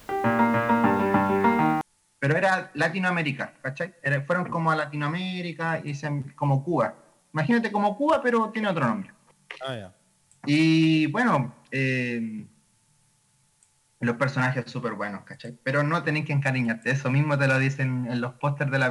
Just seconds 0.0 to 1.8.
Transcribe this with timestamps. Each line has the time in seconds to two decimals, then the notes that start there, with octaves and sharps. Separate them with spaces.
0.09 G4
0.24 A#2
0.39 A#3
0.54 A#2
0.69 A#3
0.84 G2
0.99 G3
1.14 G2
1.29 G3
1.44 A#3
1.59 D#3